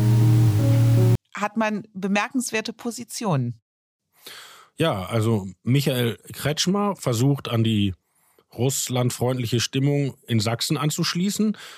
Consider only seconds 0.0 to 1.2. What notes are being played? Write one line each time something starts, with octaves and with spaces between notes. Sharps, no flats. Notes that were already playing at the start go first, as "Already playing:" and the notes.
Already playing: A#2 G#3 D#4
D#3
G#2
A#2 C#4
F#3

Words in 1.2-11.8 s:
hat man bemerkenswerte Positionen. Ja, also Michael Kretschmer versucht an die russlandfreundliche Stimmung in Sachsen anzuschließen.